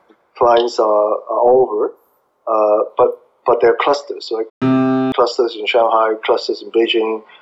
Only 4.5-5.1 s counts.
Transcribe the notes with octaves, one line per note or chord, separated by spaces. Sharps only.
C3